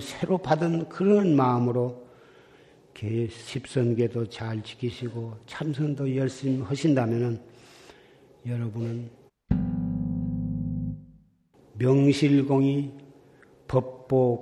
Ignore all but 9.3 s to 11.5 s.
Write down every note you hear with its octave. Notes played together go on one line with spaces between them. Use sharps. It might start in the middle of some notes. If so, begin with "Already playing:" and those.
G#1 F3 G3 B3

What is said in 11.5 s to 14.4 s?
명실공히 법보